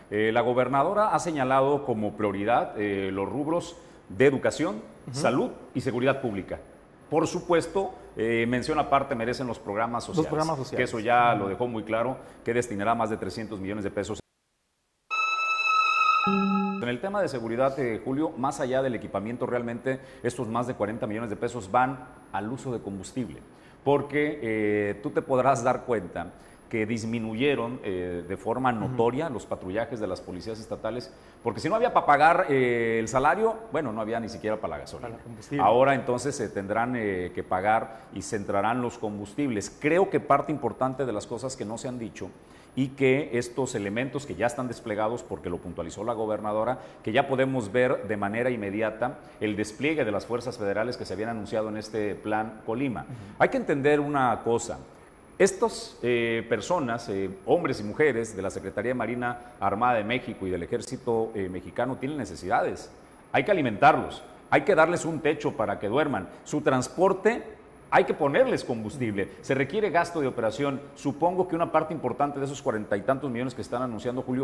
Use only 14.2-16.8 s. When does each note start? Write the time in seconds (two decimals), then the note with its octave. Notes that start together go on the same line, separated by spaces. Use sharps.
15.11 E6
16.24 G3 G#5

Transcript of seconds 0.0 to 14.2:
la gobernadora ha señalado como prioridad los rubros de educación, salud y seguridad pública. Por supuesto, eh, mención aparte merecen los programas sociales. Los programas sociales. Que eso ya lo dejó muy claro, que destinará más de 300 millones de pesos.